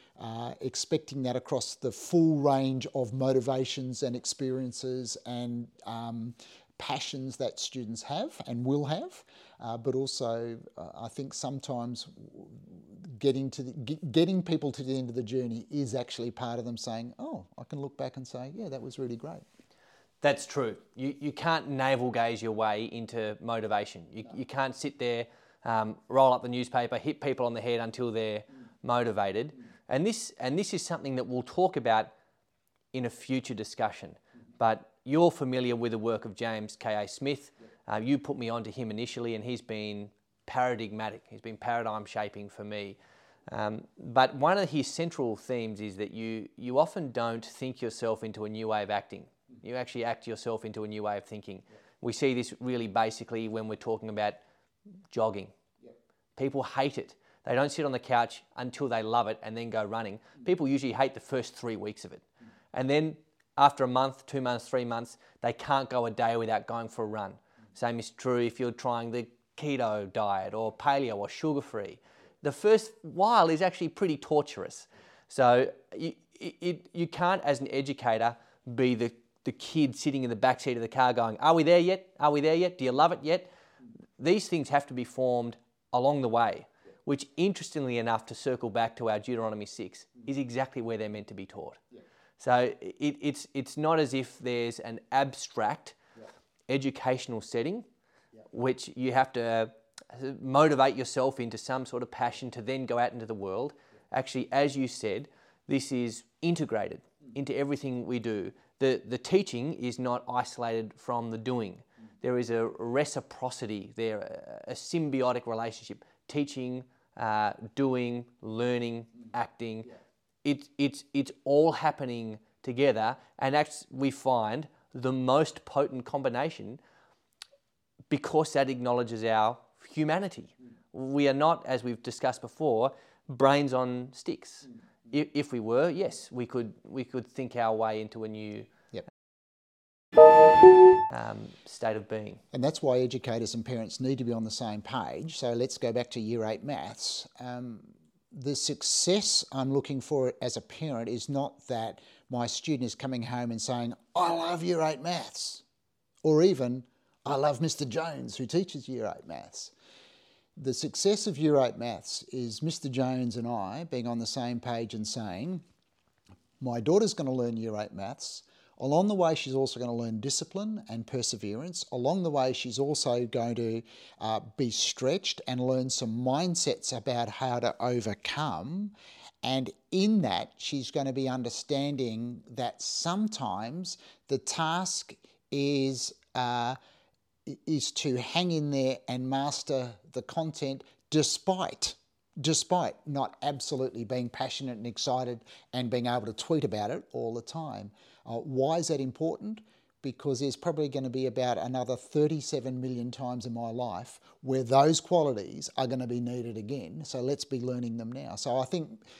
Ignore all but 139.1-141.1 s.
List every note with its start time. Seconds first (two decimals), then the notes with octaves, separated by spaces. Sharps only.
140.17 A#4 D#5 A5
140.63 F#4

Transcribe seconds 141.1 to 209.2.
Um, state of being. And that's why educators and parents need to be on the same page. So let's go back to year eight maths. Um, the success I'm looking for as a parent is not that my student is coming home and saying, I love year eight maths, or even, I love Mr. Jones who teaches year eight maths. The success of year eight maths is Mr. Jones and I being on the same page and saying, my daughter's going to learn year eight maths. Along the way, she's also going to learn discipline and perseverance. Along the way, she's also going to uh, be stretched and learn some mindsets about how to overcome. And in that, she's going to be understanding that sometimes the task is, uh, is to hang in there and master the content despite despite not absolutely being passionate and excited and being able to tweet about it all the time. Uh, why is that important? Because there's probably going to be about another 37 million times in my life where those qualities are going to be needed again. So let's be learning them now. So I think